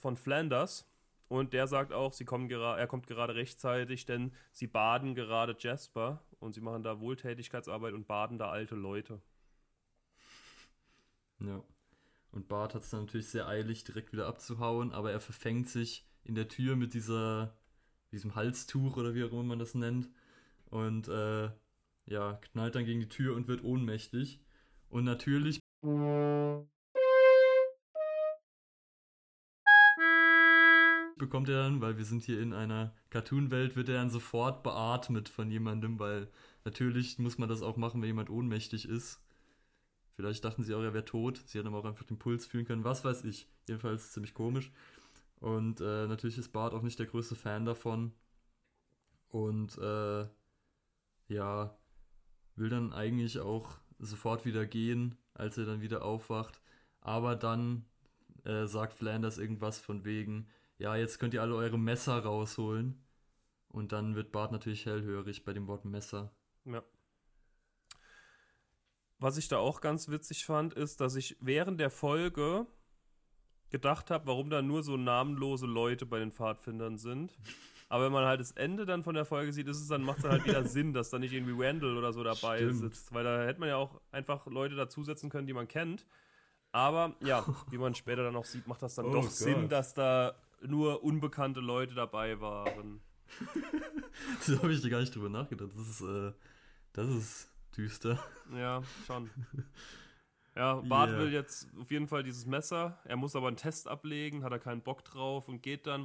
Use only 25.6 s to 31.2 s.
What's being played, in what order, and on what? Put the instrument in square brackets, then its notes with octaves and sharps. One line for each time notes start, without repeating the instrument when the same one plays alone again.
[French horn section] D3
C5
D#5
[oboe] G#5
E4